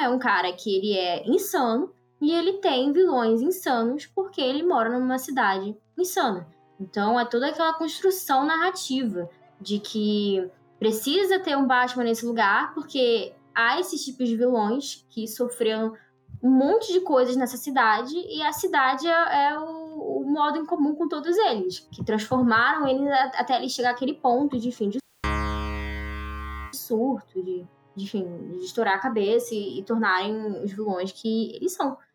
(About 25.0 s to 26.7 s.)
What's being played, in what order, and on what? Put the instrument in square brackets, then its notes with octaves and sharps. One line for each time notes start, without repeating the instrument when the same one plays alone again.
[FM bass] C#2 [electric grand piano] G#2